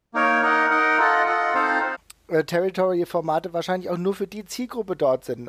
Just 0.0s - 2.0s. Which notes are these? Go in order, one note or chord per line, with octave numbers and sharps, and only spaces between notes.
A#3 D#4 A#4 C#5
D#4 A#4 D#5 F#5
D#4 A#4 D#5 F#5
F4 A4 D#5 F#5
F4 A4 D#5 F#5
C4 D#4 A4 C5 F5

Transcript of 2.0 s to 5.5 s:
Territory-Formate wahrscheinlich auch nur für die Zielgruppe dort sind.